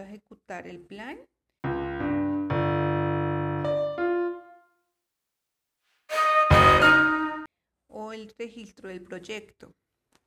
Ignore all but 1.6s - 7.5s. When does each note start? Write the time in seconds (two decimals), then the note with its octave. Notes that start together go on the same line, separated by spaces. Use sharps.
1.64 C#2
2.00 G2
2.50 G1
3.65 D5
3.98 F4
6.11 D#5
6.50 F#1 D#5
6.82 D#4 F6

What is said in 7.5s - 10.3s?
o el registro del proyecto.